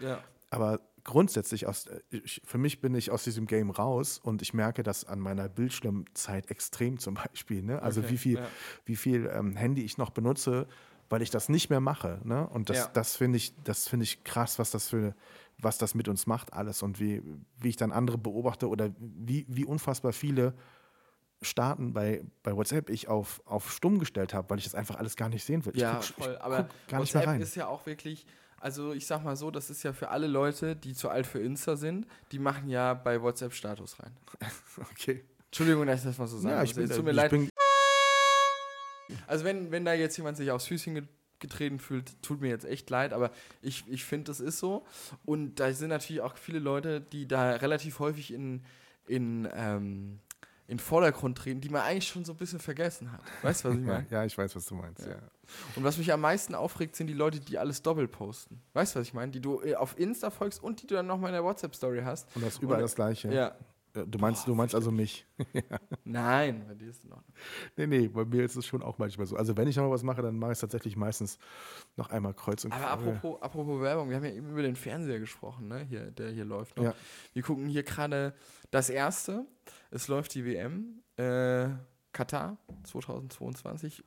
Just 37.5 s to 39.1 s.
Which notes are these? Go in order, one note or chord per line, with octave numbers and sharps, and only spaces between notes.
C#5